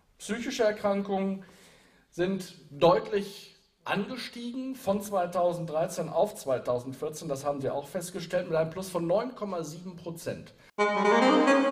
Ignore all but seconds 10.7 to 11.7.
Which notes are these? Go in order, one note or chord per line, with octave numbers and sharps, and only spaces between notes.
G#3
G3
G#3
A#3
C4
D#4
C#4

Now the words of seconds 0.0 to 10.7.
Psychische Erkrankungen sind deutlich angestiegen von 2013 auf 2014, das haben Sie auch festgestellt, mit einem Plus von 9,7 Prozent.